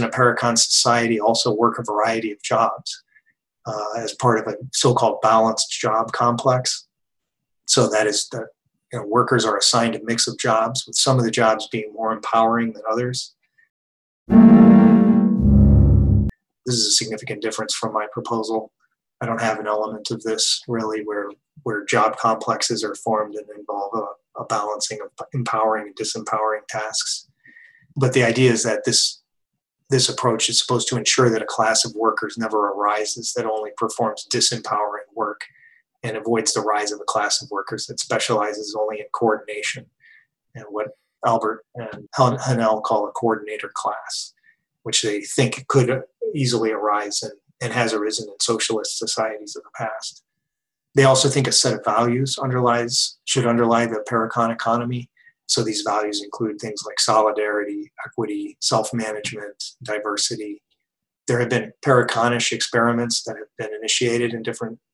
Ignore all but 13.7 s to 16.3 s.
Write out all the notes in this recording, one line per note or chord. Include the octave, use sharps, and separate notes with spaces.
E3 G3 A3 A#3
G#1 C#2 G2